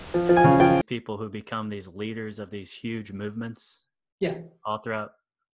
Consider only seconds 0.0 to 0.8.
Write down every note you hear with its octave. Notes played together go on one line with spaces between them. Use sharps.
F3
F3
G#5
C#3
F3 G5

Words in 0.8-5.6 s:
people who become these leaders of these huge movements yeah, all throughout